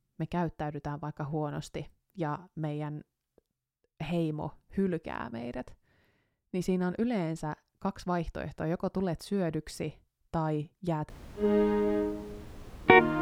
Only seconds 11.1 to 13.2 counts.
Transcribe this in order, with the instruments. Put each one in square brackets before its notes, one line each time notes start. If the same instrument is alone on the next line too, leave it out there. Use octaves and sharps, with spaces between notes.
[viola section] G#3 D#4 G#4
[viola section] D#3 A#3 F4 [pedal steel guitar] F#4 A#4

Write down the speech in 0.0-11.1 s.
me käyttäydytään vaikka huonosti ja meidän heimo hylkää meidät, niin siinä on yleensä kaksi vaihtoehtoa. Joko tulet syödyksi tai jäät